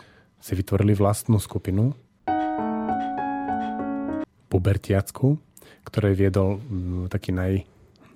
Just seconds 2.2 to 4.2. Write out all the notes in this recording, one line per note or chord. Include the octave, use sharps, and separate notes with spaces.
D#4 F#5
A3
C#4 F#5
C#4 G#5
A3 F#5
C#4
D#4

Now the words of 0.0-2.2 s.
si vytvorili vlastnú skupinu,